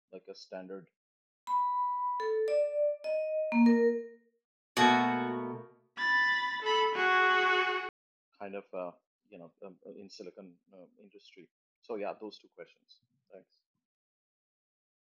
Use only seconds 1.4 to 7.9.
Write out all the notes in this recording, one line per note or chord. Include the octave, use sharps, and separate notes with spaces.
B5
A4
D5
D#5
A#3
A#4
B2 A3 A#3 F#4
B5 A6
A4 B5
F#4 G#4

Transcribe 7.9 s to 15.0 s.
kind of uh, you know um, uh, in silicon uh, industry. So yeah, those two questions. Thanks.